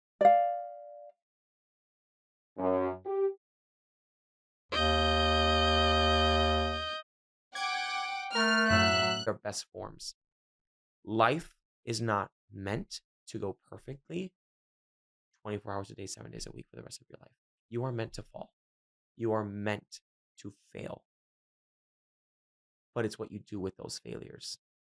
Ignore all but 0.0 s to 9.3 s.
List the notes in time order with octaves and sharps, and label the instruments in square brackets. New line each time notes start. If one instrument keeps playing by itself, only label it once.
[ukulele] D5 F5
[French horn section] F#2
G4
[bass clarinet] D#2 [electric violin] D#5 G6
[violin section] F#5 G5 D6 [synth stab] G#6
[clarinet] A3 [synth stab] A#4 [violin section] F6
[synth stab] F#2 A2 [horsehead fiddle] F#3 E5 [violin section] F#6